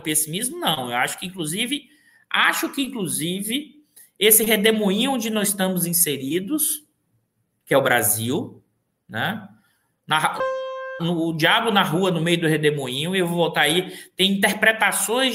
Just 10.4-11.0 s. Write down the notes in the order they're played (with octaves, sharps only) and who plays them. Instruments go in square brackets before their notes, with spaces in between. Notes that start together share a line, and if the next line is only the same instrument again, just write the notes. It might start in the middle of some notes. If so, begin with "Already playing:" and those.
Already playing: [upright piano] C5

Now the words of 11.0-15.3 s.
no, o diabo na rua, no meio do redemoinho, eu vou voltar aí, tem interpretações